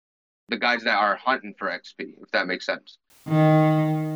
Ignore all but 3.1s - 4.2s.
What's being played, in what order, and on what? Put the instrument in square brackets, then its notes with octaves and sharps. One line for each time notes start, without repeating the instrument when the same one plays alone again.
[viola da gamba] D#3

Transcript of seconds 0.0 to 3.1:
the guys that are hunting for XP. If that makes sense.